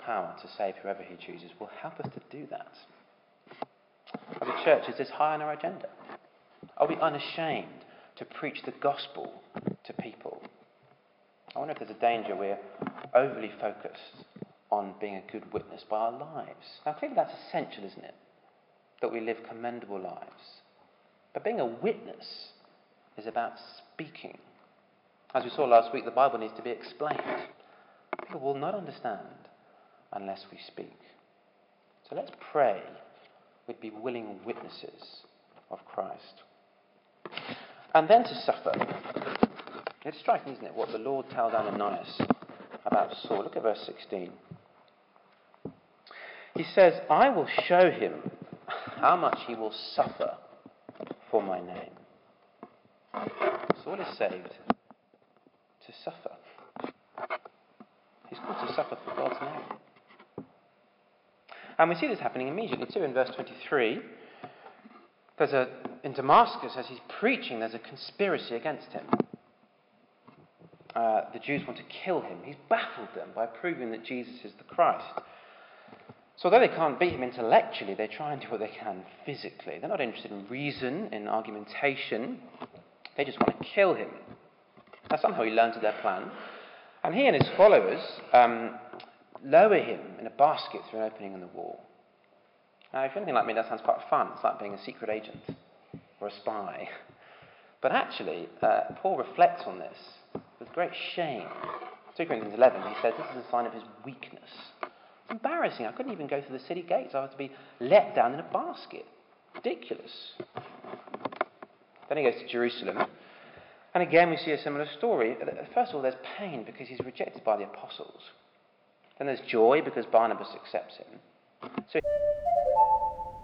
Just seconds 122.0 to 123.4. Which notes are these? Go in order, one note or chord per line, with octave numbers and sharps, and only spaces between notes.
D5
F5
D5
C5
A5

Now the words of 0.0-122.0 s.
power to save whoever He chooses will help us to do that. As a church, is this high on our agenda? Are we unashamed to preach the gospel to people? I wonder if there's a danger we're overly focused on being a good witness by our lives. Now, clearly that's essential, isn't it? That we live commendable lives. But being a witness is about speaking. As we saw last week, the Bible needs to be explained. People will not understand unless we speak. So let's pray we'd be willing witnesses of Christ. And then to suffer. It's striking, isn't it, what the Lord tells Ananias about Saul. Look at verse 16. He says, I will show him how much he will suffer for my name. Saul is saved to suffer. He's called to suffer for God's name. And we see this happening immediately too in verse 23. There's a, in Damascus, as he's preaching, there's a conspiracy against him. Uh, the Jews want to kill him. He's baffled them by proving that Jesus is the Christ. So, although they can't beat him intellectually, they try and do what they can physically. They're not interested in reason, in argumentation. They just want to kill him. Now, somehow he learns of their plan. And he and his followers um, lower him in a basket through an opening in the wall. Now, if you're anything like me, that sounds quite fun. It's like being a secret agent or a spy. But actually, uh, Paul reflects on this with great shame. 2 Corinthians 11, he says this is a sign of his weakness. It's embarrassing. I couldn't even go through the city gates. I had to be let down in a basket. Ridiculous. Then he goes to Jerusalem. And again, we see a similar story. First of all, there's pain because he's rejected by the apostles. Then there's joy because Barnabas accepts him. So